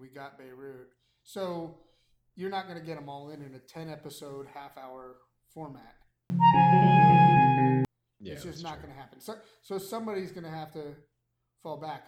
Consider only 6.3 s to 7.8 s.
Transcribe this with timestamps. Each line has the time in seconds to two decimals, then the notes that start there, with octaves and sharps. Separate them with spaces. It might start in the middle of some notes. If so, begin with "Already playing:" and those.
Already playing: C#3 F3
6.41 A#5
6.53 C#3 F3 G#5
6.72 F#3
6.82 F3 G#3
6.99 D#3
7.09 C#3 F3
7.28 F3
7.36 C3 D#3
7.57 C3 D#3